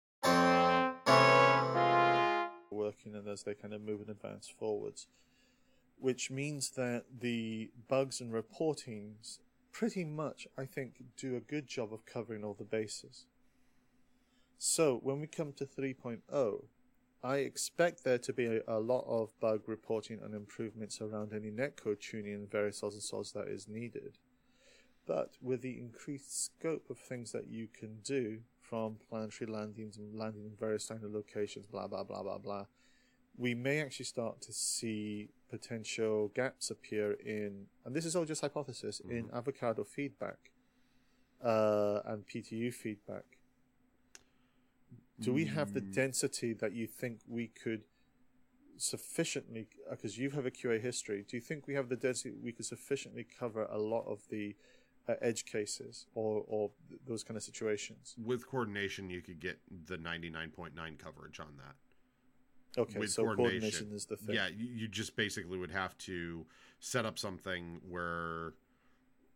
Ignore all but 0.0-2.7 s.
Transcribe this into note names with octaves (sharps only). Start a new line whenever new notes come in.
F2 C4 C#5 A5
C3 E3 A3 C#4 B4 C#5
G#3 F4